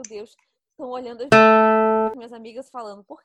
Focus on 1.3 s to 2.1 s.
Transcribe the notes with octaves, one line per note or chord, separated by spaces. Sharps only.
A3